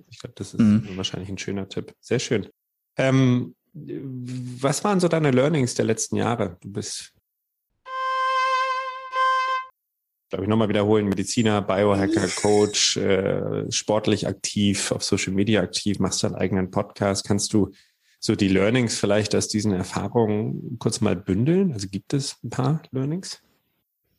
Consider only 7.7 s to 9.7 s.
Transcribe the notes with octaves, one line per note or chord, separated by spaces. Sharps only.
C5
C5